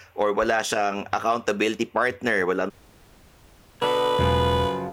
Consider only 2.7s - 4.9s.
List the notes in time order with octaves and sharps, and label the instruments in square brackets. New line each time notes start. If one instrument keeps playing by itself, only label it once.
[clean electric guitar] B2 D3 [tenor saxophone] B4
[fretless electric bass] E1 [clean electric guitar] F#2 C#3 F3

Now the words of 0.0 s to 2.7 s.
or wala siyang accountability partner, wala